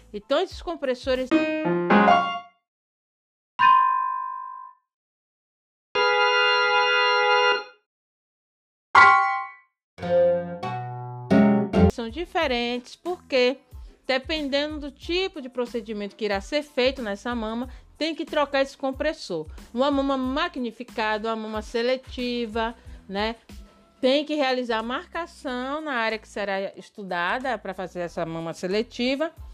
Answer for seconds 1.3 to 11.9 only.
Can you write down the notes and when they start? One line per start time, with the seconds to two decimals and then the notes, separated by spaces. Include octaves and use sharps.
1.31 D#4
1.65 F3
1.90 F#3 G#3 C#4 G#4 C5
2.08 F5 C#6
3.59 B5 C6 G6 A6 D#7
5.95 G#4 B4 F6
8.95 G5 C6 C#6 F6 B6 C#7
9.98 F#2 F3
10.63 B2 F#4
11.30 C3 F#3 G#3 C#4 A#4 E5
11.73 F2 G3 F4 A4 E5